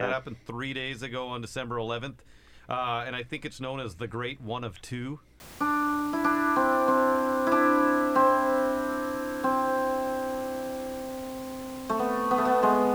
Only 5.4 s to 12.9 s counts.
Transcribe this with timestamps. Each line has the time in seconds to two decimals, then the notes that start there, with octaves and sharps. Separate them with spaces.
5.60 D4
6.13 E4
6.24 D4
6.56 C4
6.88 C4
7.47 E4
7.52 D4
8.16 C4
9.44 C4
11.89 A3
11.99 B3
12.31 B3
12.38 A3
12.45 B3
12.63 G#3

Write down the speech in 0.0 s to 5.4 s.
That happened three days ago on December 11th. Uh, and I think it's known as the Great One of Two.